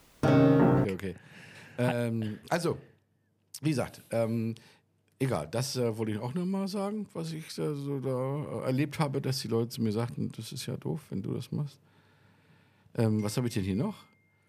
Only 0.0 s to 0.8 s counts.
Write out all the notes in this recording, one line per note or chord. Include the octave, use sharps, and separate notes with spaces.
C3 D#3 C#4
A#1 F#2 C3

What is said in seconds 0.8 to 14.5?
okay, okay. Ähm, also, wie gesagt, ähm, egal, das äh, wollte ich auch noch mal sagen, was ich da so da äh, erlebt habe, dass die Leute zu mir sagten, das ist ja doof, wenn du das machst. Ähm, was habe ich denn hier noch?